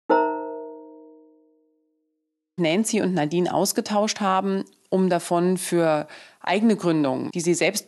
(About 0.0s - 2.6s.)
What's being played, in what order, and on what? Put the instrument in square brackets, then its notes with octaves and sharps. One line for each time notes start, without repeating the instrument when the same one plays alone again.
[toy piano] D#4 A#4 C5 E5 A#5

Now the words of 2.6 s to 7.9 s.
Nancy und Nadine ausgetauscht haben, um davon für eigene Gründungen, die sie selbst